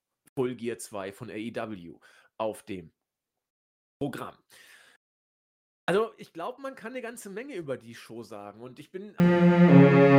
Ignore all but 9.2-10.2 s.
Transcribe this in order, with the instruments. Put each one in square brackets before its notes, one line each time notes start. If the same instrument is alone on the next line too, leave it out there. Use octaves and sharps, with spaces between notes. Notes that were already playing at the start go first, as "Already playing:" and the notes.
Already playing: [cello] F3
C#3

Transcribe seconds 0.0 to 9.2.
Full Gear 2 von AEW auf dem Programm. Also, ich glaube, man kann eine ganze Menge über die Show sagen und ich bin